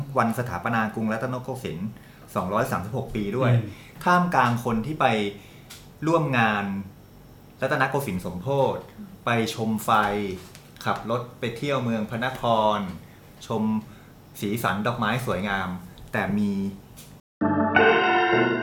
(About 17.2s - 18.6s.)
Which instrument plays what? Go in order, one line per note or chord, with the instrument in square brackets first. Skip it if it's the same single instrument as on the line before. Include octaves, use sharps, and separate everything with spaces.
[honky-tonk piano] G2 D3 G6 [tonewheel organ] A3 D4
[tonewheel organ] F4 A#5 [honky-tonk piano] G4 A4 F5 [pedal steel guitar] C5 F#5
[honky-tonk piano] B5 A6
B2 A3 E4